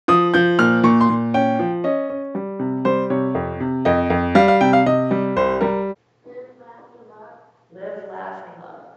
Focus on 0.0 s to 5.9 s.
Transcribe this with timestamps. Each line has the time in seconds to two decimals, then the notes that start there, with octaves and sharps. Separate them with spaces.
0.08 F3 D#6
0.34 F3 G6
0.59 A#2 F6
0.84 A#2 C#6
1.01 C6
1.10 A#2
1.34 C#4 G5
1.59 F3
1.84 C#4 D#5
2.09 C#4
2.35 G3
2.59 C3
2.85 G3 C5
3.10 C3 C#5
3.35 F2
3.60 C3
3.85 F2 D#5
4.10 F2
4.35 G3 F5
4.48 F5
4.61 C3 G5
4.73 F5
4.86 C3 D#5
5.11 G3
5.36 C2 C5
5.61 G3 A#4